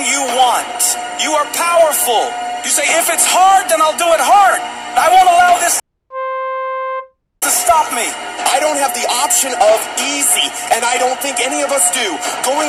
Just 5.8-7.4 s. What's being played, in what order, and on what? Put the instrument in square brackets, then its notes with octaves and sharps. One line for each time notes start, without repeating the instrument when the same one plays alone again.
[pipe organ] C5